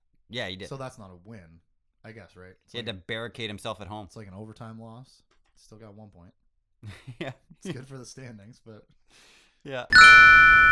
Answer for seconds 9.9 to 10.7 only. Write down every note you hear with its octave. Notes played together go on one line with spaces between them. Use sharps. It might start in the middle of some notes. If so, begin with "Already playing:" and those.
E6 F#6 A6 D7 G7